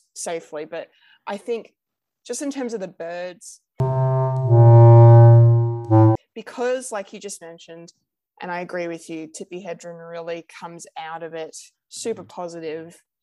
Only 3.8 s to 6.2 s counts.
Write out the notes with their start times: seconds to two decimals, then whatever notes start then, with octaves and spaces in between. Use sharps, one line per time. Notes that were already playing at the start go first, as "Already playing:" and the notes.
Already playing: C3
4.41 A#2
5.89 A2